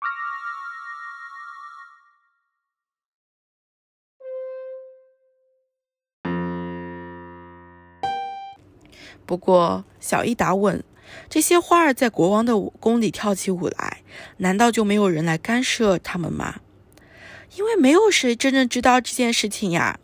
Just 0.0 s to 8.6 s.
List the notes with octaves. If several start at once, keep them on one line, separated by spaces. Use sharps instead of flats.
C#6 D6 E6 F6 A#6
C5
F2
G5